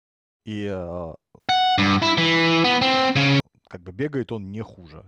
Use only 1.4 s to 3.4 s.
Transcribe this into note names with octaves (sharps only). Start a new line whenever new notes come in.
F#5
G2
E4
E3
B3
C4
C#3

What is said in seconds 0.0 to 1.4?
и э,